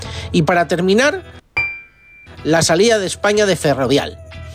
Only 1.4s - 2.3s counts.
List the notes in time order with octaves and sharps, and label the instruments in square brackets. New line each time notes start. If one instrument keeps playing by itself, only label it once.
[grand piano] D7